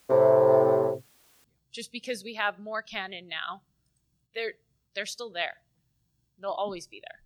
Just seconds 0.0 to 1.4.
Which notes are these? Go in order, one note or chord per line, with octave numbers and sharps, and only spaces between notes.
A2 C3